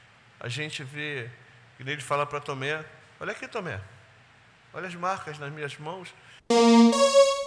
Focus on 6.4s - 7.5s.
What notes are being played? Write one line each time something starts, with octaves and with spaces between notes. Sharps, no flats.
A#3
C#5